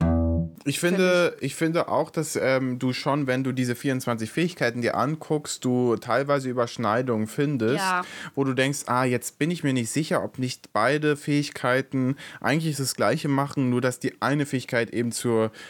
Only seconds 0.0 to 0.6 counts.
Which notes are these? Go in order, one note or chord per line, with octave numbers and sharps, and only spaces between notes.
E2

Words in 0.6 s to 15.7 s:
Ich finde, ich finde auch, dass ähm, du schon, wenn du diese 24 Fähigkeiten dir anguckst, du teilweise Überschneidungen findest, Ja. wo du denkst, ah, jetzt bin ich mir nicht sicher, ob nicht beide Fähigkeiten eigentlich das Gleiche machen, nur dass die eine Fähigkeit eben zur,